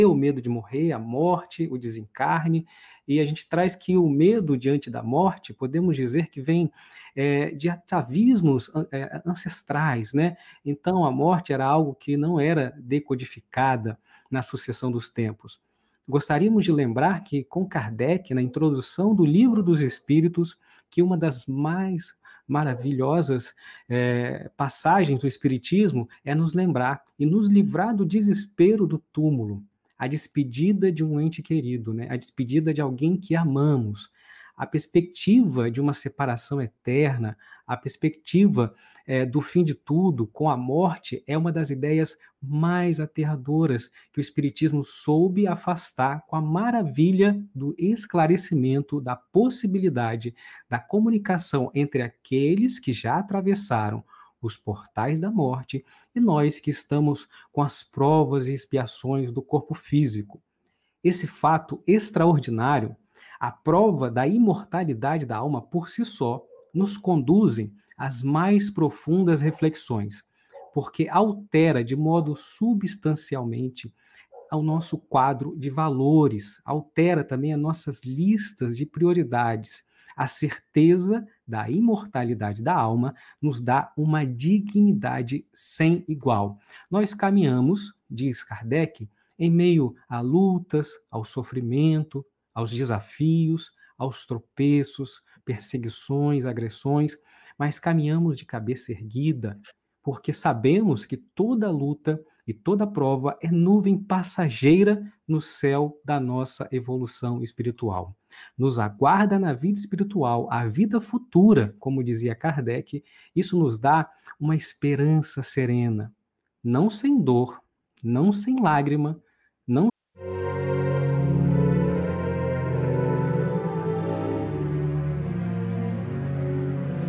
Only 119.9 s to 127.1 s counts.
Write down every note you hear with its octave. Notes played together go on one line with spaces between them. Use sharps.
F#2 C#3 F#3 A#4 C5
A#4 C5
D#2 C#3 F3
A4 B4
F2 C3 D#3 A#4 C5
F2 C3 D#3 F#3 A4 B4
G#2 E3 G4 A4
C#4 D#4
D#2 D3 F#3
A2 F3 A#3
F2 C#3 F#3
F#2 D3 F3 B3